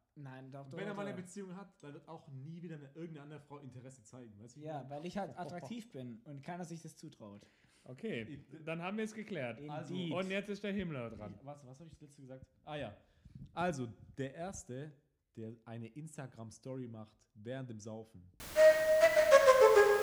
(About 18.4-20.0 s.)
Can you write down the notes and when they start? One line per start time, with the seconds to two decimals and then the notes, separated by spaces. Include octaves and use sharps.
18.57 D#5
19.01 E5
19.16 D#5
19.31 C#5
19.46 C5
19.61 A4
19.75 G#4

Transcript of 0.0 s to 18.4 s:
Nein, doch, doch. Wenn er mal eine Beziehung hat, dann wird auch nie wieder eine, irgendeine andere Frau Interesse zeigen. Weißt du? ich Ja, weil ich halt attraktiv bin und keiner sich das zutraut. Okay, dann haben wir es geklärt. Also-. Und jetzt ist der Himmler dran. Was, was habe ich das letzte gesagt? Ah ja. Also, der Erste, der eine Instagram-Story macht während dem Saufen.